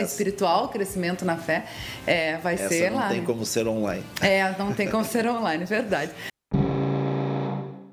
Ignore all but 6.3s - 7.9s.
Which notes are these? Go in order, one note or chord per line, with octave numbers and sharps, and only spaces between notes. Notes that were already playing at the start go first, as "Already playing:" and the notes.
C#3 G3